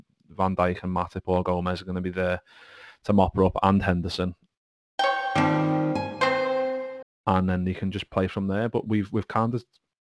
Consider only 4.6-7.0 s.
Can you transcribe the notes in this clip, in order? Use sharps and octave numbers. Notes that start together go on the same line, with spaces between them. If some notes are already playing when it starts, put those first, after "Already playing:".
C#5 G5
D#3 F3 G3 C4
G#5
C4 C5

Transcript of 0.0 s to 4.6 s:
Van Dijk and Matip or Gomez are going to be there to mop her up and Henderson,